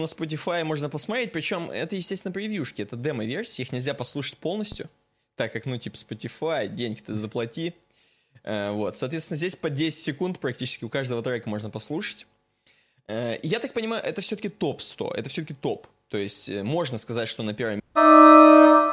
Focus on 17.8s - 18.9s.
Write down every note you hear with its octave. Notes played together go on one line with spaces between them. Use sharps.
D#4 D5 E5 D#6